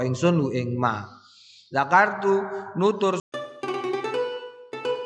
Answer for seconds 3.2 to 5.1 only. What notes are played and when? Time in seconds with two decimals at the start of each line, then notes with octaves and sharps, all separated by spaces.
3.34 D5
3.63 G4
3.68 F#4
3.74 G4
3.84 F#4
3.93 G4
4.04 A4
4.14 B4
4.73 A4
4.85 B4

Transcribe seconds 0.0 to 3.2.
ingsun lu ing ma. Zakartu nutur